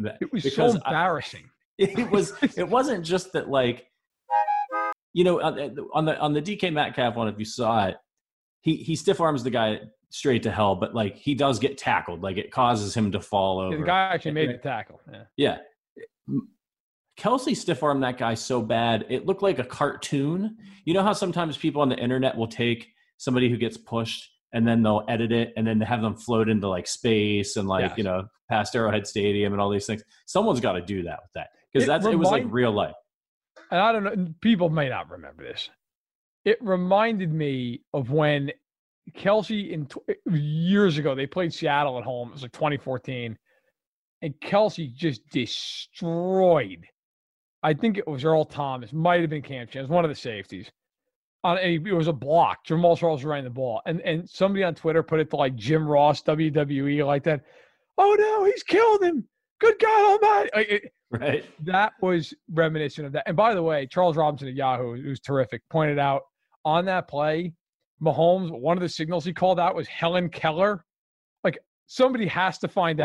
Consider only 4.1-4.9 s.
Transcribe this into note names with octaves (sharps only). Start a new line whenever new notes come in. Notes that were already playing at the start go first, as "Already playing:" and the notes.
C5 D#5 G#5 A#5
G5 G#5
E4 G#4 C5 D#6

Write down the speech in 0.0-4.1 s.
It was so embarrassing. I, it was it wasn't just that like